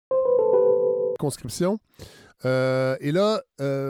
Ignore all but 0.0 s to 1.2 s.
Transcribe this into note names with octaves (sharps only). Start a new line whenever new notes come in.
C5
B4
A4
G4 B4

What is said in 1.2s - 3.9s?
conscription. et là,